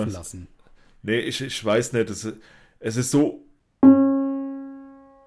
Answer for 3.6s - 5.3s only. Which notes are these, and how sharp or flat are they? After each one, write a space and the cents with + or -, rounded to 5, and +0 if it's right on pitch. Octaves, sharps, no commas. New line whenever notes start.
C#4 -30